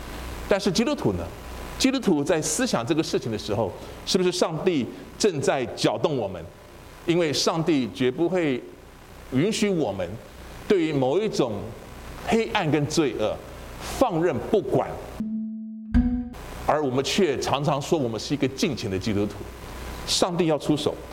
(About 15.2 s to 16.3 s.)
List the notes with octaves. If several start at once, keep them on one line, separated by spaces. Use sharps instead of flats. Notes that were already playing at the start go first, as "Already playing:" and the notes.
Already playing: A3
B3